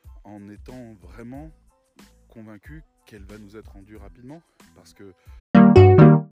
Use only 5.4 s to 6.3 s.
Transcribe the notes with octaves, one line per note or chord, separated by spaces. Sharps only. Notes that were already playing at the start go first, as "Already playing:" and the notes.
D#3 G3 A#3
G2 F#4
D#3 G3 A#3